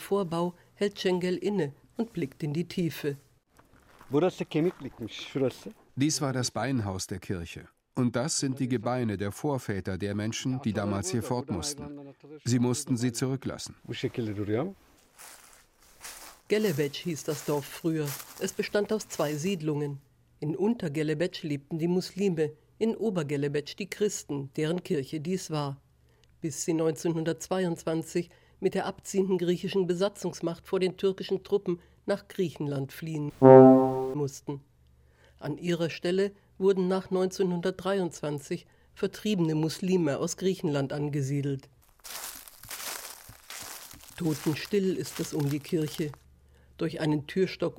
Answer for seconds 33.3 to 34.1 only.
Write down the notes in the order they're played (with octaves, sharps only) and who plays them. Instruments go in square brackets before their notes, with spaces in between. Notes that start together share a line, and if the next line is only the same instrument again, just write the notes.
[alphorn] C3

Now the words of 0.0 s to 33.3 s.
Vorbau hält Cengel inne und blickt in die Tiefe. Dies war das Beinhaus der Kirche. Und das sind die Gebeine der Vorväter der Menschen, die damals hier fort mussten. Sie mussten sie zurücklassen. Gelebec hieß das Dorf früher. Es bestand aus zwei Siedlungen. In Untergelebetsch lebten die Muslime, in Obergelebetsch die Christen, deren Kirche dies war. Bis sie 1922 mit der abziehenden griechischen Besatzungsmacht vor den türkischen Truppen nach Griechenland fliehen